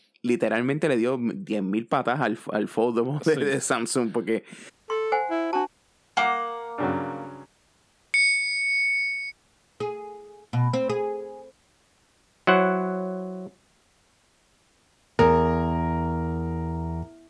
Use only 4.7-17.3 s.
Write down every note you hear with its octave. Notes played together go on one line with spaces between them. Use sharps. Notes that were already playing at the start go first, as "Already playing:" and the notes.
A4 C6
C5 F#5 G#5
E4
D4 F#4 A5
A#3 F5 F#5 D6
G2 C#3 F#3
C#7
G#4
B2
C4
G#4
F#3 E4 C5 F#5
E2 A#4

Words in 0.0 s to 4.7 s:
literalmente le dio 10.000 patas al, al Fold de, Samsung porque